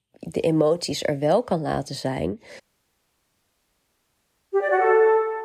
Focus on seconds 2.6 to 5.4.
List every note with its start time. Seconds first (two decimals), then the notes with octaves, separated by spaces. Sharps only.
4.53 G4
4.62 D5
4.71 F#4
4.80 A4